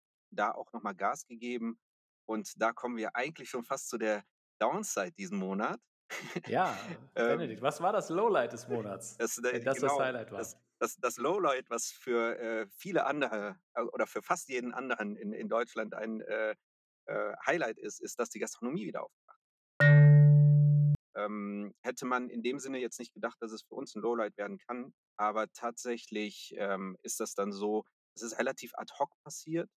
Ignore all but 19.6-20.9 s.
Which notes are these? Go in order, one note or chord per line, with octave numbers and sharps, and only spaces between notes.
D3 A#6